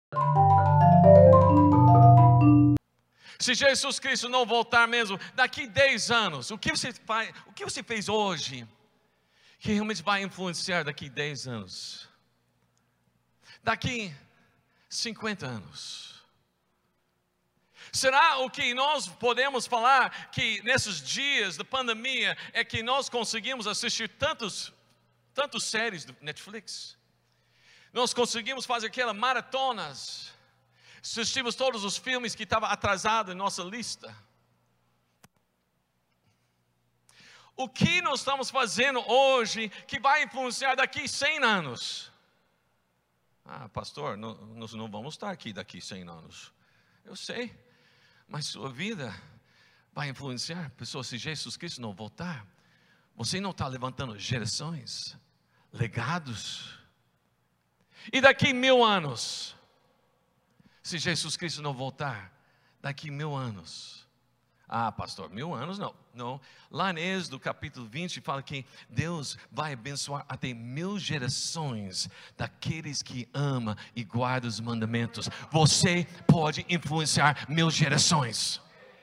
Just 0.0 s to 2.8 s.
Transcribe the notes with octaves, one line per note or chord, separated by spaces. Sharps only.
D3 C6
B5
G2 G5
B5
D3
A5
F3 F5
E5
G2 D5
C5
E2
C6
B5
D4
B5
B2 A5
F5
B2
F5
E2 B5
D4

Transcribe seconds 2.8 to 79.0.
Se Jesus Cristo não voltar mesmo, daqui dez anos, o que você faz, o que você fez hoje, que realmente vai influenciar daqui dez anos? Daqui 50 anos. Será o que nós podemos falar que nesses dias da pandemia é que nós conseguimos assistir tantos, tantos séries do Netflix? Nós conseguimos fazer aquelas maratonas, assistimos todos os filmes que estavam atrasados em nossa lista. O que nós estamos fazendo hoje que vai influenciar daqui 100 anos? Ah, pastor, nós não vamos estar aqui daqui 100 anos. Eu sei, mas sua vida vai influenciar pessoas. Se Jesus Cristo não voltar, você não está levantando gerações, legados. E daqui mil anos, se Jesus Cristo não voltar, daqui mil anos, ah, pastor, mil anos não. Não. Lá em Êxodo capítulo 20 fala que Deus vai abençoar até mil gerações daqueles que ama e guarda os mandamentos. Você pode influenciar mil gerações.